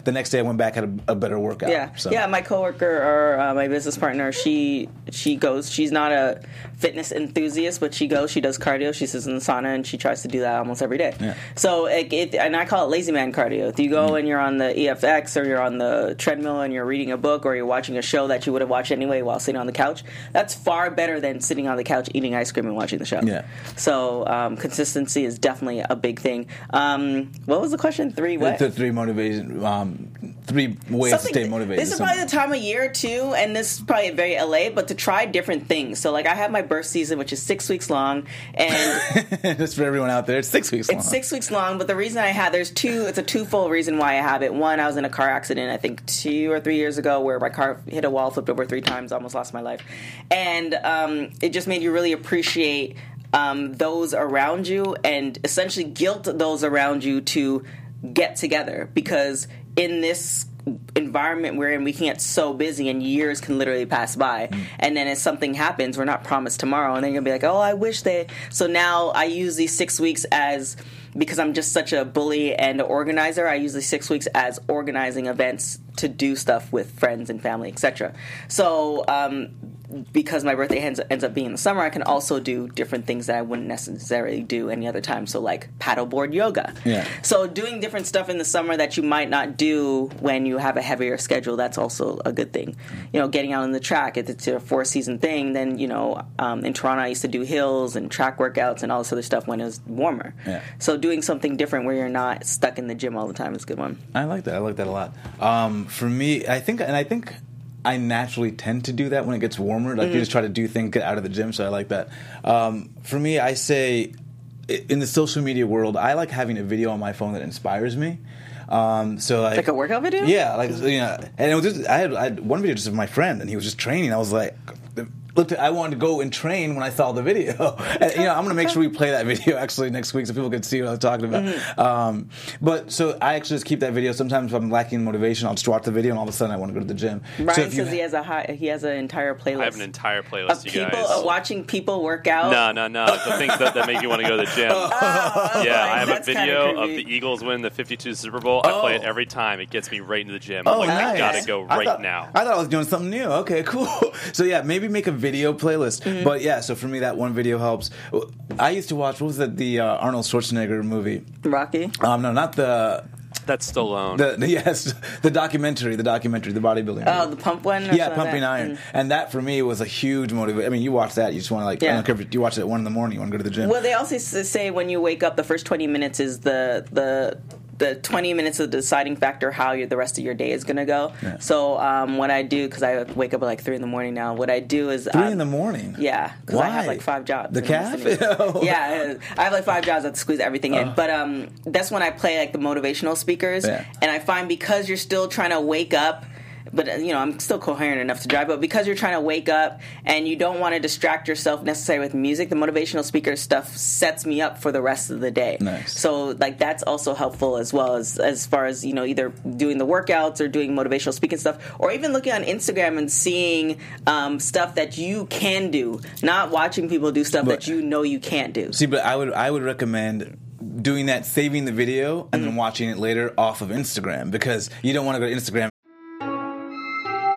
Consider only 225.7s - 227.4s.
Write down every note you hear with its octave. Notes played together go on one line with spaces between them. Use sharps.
E4
C#4
E6 C7
G4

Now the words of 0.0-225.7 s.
The next day, I went back had a, a better workout. Yeah, So. yeah. My coworker or uh, my business partner, she she goes. She's not a fitness enthusiast, but she goes. She does cardio. She sits in the sauna and she tries to do that almost every day. Yeah. So it, it, and I call it lazy man cardio. If you go and you're on the EFX or you're on the treadmill and you're reading a book or you're watching a show that you would have watched anyway while sitting on the couch, that's far better than sitting on the couch eating ice cream and watching the show. Yeah. So um, consistency is definitely a big thing. Um, what was the question? Three what? The three motivation, um, three ways to stay motivated. This is probably the time of year too, and this is probably very LA, but to try different things. So, like, I have my birth season, which is six weeks long, and Just for everyone out there, it's six weeks long. it's six weeks long. But the reason I had there's two. It's a twofold reason why I have it. One, I was in a car accident, I think two or three years ago, where my car hit a wall, flipped over three times, almost lost my life, and um, it just made you really appreciate um, those around you, and essentially guilt those around you to get together because in this environment we're in we can get so busy and years can literally pass by. And then if something happens we're not promised tomorrow and then you're gonna be like oh i wish they so now i use these six weeks as because i'm just such a bully and organizer i use these six weeks as organizing events to do stuff with friends and family etc so um, because my birthday ends, ends up being in the summer, I can also do different things that I wouldn't necessarily do any other time. So, like paddleboard yoga. Yeah. So, doing different stuff in the summer that you might not do when you have a heavier schedule, that's also a good thing. You know, getting out on the track, if it's a four season thing, then, you know, um, in Toronto, I used to do hills and track workouts and all this other stuff when it was warmer. Yeah. So, doing something different where you're not stuck in the gym all the time is a good one. I like that. I like that a lot. Um, for me, I think, and I think I naturally tend to do that when it gets warmer. Like you just try to do things, get out of the gym. So I like that. Um, for me, I say in the social media world, I like having a video on my phone that inspires me. Um, so like, Like a workout video? Yeah, like you know, and it was just I had, I had one video just of my friend, and he was just training. I was like. Looked, at, I wanted to go and train when I saw the video. And, you know, I'm going to make sure we play that video actually next week so people can see what I was talking about. Mm-hmm. Um, but so I actually just keep that video. Sometimes if I'm lacking motivation, I'll just watch the video, and all of a sudden I want to go to the gym. Ryan so if you says he has a high, he has an entire playlist. I have an entire playlist, of you people guys. uh, watching people work out. No, no, no. The things that, that make you want to go to the gym. yeah, I have a video of the Eagles win the 52 Super Bowl. I play it Oh. every time. It gets me right into the gym. Oh, I'm like, nice. I gotta go I right thought- now. I thought I was doing something new. Okay, cool. So yeah, maybe make a video playlist. Mm-hmm. But yeah, so for me that one video helps. I used to watch what was it, the uh, Arnold Schwarzenegger movie? Rocky. Um, no, not the That's Stallone. the, the yes, the documentary, the documentary, the bodybuilding. Oh, movie. the pump one. or yeah, pumping that? iron, Mm. and that for me was a huge motivation. I mean, you watch that, you just want to like, I Yeah. don't care if you watch it at one in the morning, you want to go to the gym. Well, they also say when you wake up, the first twenty minutes is the the the 20 minutes of the deciding factor how your, the rest of your day is going to go. Yeah. So um, what I do, because I wake up at like 3 in the morning now, what I do is... Three um, in the morning. Yeah, because I have like five jobs. The calf? yeah, I have like five jobs. I have to squeeze everything in. But um, that's when I play like the motivational speakers, Yeah. and I find because you're still trying to wake up. But uh, you know, I'm still coherent enough to drive. But because you're trying to wake up and you don't want to distract yourself necessarily with music, the motivational speaker stuff sets me up for the rest of the day. Nice. So like that's also helpful as well as as far as you know either doing the workouts or doing motivational speaking stuff or even looking on Instagram and seeing um, stuff that you can do, not watching people do stuff But- that you know you can't do. See, but I would I would recommend doing that, saving the video, and Mm. then watching it later off of Instagram because you don't want to go to Instagram